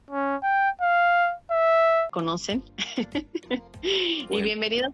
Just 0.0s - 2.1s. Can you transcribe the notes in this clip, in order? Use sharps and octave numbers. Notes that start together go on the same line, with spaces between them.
C#4
G5
F5
E5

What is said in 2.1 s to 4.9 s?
conocen. y bienvenidos